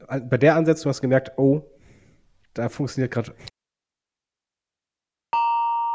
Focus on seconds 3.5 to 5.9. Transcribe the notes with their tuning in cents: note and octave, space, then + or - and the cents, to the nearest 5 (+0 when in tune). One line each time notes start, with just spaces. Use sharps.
A#5 +0 D6 +0